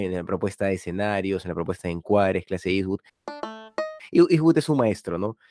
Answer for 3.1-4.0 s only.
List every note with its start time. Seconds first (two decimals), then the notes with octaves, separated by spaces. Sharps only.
3.28 D4
3.43 A3
3.78 D#5